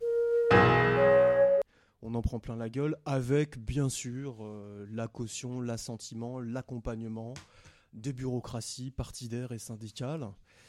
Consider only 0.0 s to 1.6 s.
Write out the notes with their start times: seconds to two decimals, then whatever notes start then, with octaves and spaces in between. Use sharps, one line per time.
0.01 A#4
0.51 B1 E3 G#4
0.97 C#5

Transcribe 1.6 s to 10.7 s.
on en prend plein la gueule, avec bien sûr euh, la caution, l'assentiment, l'accompagnement des bureaucraties partidaires et syndicales.